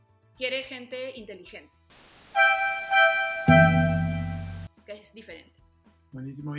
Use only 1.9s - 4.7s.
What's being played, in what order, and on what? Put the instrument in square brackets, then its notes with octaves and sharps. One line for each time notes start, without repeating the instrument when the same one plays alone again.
[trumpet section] E5 G5
E5 G5
[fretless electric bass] F#1 F#2 E3 B3 [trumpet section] E5 G5